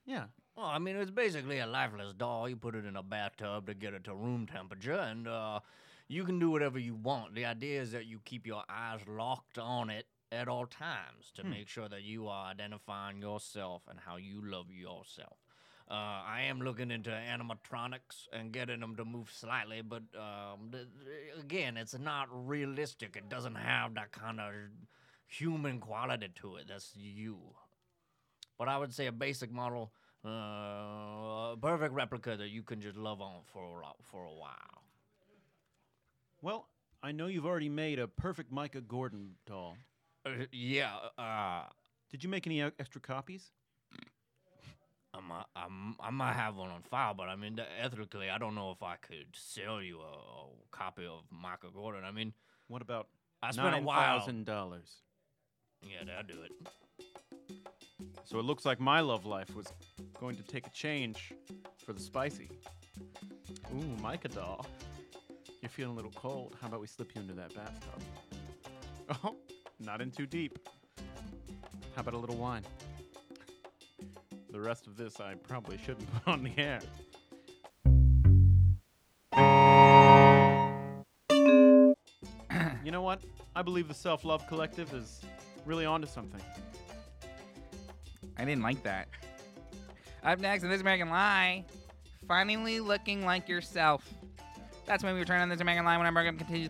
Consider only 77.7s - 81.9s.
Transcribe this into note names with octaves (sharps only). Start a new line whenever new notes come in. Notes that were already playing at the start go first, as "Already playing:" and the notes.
C2
F#1
G2 C#3 A#5
C#4 D5
C4 G#4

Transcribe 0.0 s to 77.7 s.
yeah. Well, I mean, it's basically a lifeless doll. You put it in a bathtub to get it to room temperature, and uh, you can do whatever you want. The idea is that you keep your eyes locked on it at all times to make sure that you are identifying yourself and how you love yourself. Uh, I am looking into animatronics and getting them to move slightly, but um, th- th- again, it's not realistic. It doesn't have that kind of human quality to it. That's you. But I would say a basic model, uh, a perfect replica that you can just love on for a, for a while. Well, I know you've already made a perfect Micah Gordon doll. Uh, yeah, uh, Did you make any extra copies? I might, I, m- I might have one on file, but I mean, ethically, I don't know if I could sell you a, a copy of Michael Gordon. I mean, What about I spent a while. thousand dollars? Yeah, that'll do it. So it looks like my love life was going to take a change for the spicy. Ooh, Micah doll. You're feeling a little cold. How about we slip you into that bathtub? Oh, not in too deep. How about a little wine? The rest of this I probably shouldn't put on the air.